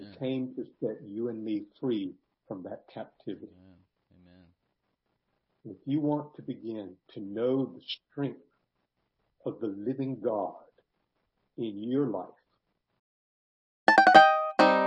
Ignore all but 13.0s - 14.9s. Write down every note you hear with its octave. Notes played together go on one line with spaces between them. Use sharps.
A5
G5
F#5
D#5 G5
G3 C4 D#4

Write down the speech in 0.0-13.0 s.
And he came to set you and me free from that captivity. Amen. Amen. If you want to begin to know the strength of the living God in your life,